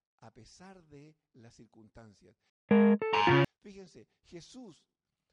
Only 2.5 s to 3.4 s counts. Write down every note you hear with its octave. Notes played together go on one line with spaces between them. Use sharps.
G#3 A#4
A4
G#5 A#5
D#2 C#3 F4